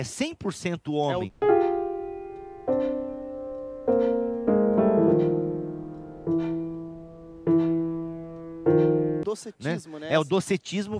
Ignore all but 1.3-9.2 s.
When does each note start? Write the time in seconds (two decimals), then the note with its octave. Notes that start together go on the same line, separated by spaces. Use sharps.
1.42 G#4
1.49 F4 G4
2.68 C4 D4
3.88 A#3 C4
4.47 G#3 A#3
4.77 G3 A3
4.97 E3
5.07 D#3 F3
6.27 E3
7.47 E3
8.66 D#3 F3